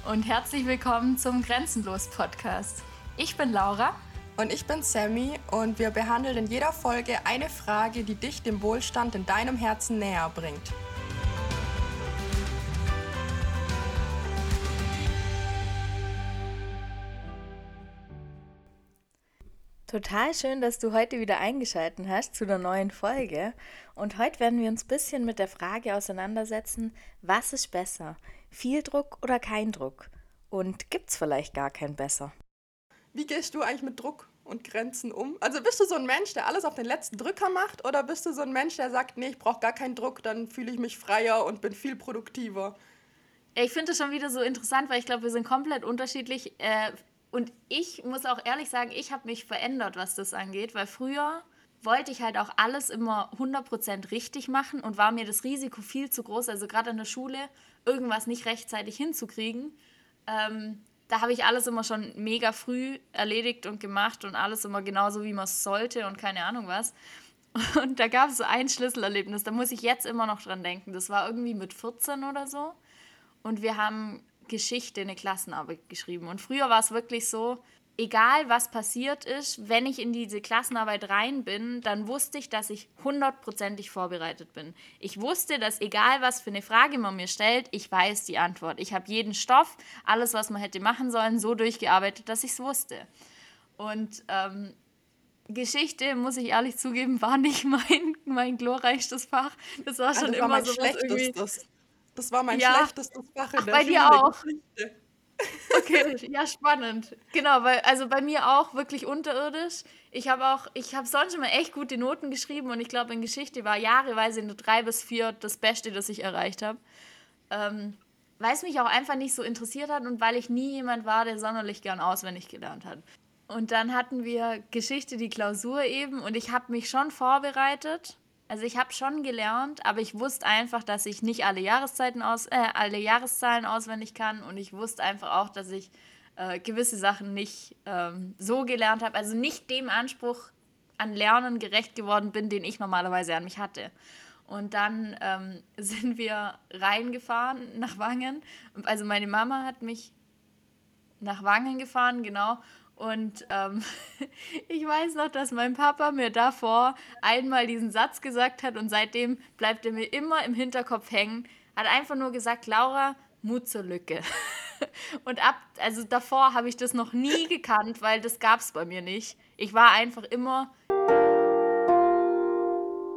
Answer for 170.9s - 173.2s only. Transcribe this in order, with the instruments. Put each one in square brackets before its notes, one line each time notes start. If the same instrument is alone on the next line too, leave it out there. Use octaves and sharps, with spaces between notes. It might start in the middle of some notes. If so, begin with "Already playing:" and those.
Already playing: [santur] A#3 G4 F5
G3 D4 F4 A#4
A#3 F4